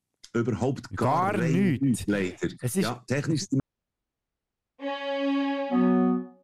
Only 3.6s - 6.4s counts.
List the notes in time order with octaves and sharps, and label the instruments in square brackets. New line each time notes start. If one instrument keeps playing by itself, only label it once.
[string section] C#4
[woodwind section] F#3 B3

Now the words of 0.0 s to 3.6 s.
Überhaupt gar, Gar nichts. nichts, leider. Es ist- ja, technisch sind